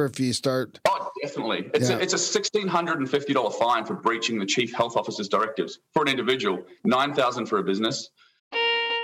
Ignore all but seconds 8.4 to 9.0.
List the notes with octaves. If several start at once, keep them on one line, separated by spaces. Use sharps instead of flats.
A#4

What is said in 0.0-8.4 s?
if you start. Oh, definitely. It's Yeah. a, it's a sixteen hundred and fifty dollar fine for breaching the chief health officer's directives for an individual, nine thousand for a business.